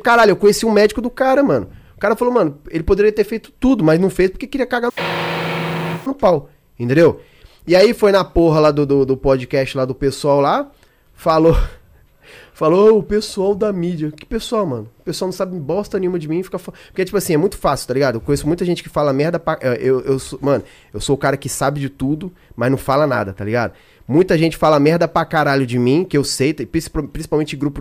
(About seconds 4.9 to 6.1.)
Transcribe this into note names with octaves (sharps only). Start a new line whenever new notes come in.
E3 F4 F#4 A#4 B4 C#5